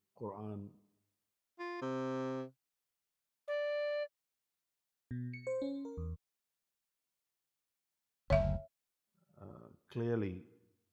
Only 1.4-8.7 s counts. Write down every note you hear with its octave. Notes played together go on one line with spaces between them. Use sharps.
F4
C3
D5
B2
C#7
C5
C#4
A#4
E2
F#1 D2 C#5 E5